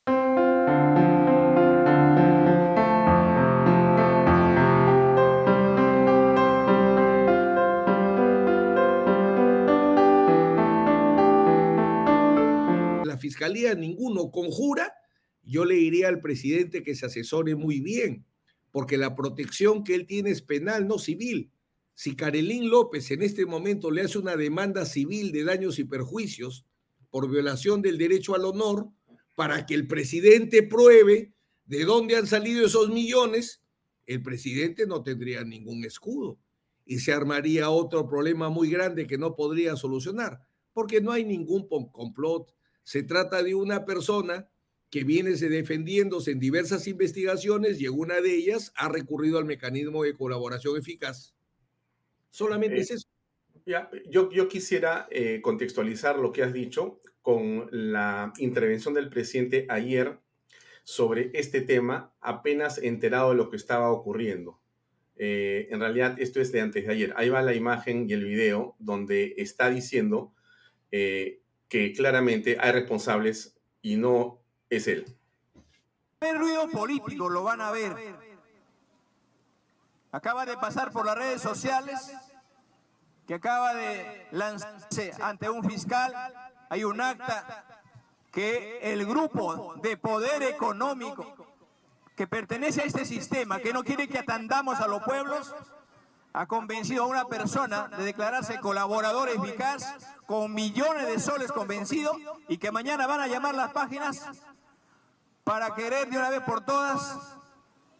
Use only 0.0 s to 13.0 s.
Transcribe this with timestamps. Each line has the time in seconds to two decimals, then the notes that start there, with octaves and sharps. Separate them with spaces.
0.07 C4
0.37 F4
0.67 D3
0.96 F3
1.27 C4
1.56 F4
1.86 D3
2.17 F3
2.46 F3
2.76 A3
3.07 F2
3.36 C3
3.66 F3
3.97 A3
4.27 F2
4.56 C3
4.87 G4
5.17 C5
5.47 G3
5.77 C4
6.07 G4
6.36 C5
6.67 G3
6.97 C4
7.28 F4
7.57 C5
7.87 G3
8.17 B3
8.47 F4
8.76 C5
9.07 G3
9.36 B3
9.68 D4
9.97 G4
10.28 E3
10.58 A3
10.86 D4
11.18 G4
11.47 E3
11.77 A3
12.06 D4
12.37 A4
12.68 F3